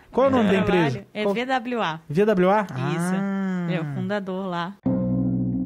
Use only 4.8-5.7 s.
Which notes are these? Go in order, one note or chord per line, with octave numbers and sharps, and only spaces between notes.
B1 C4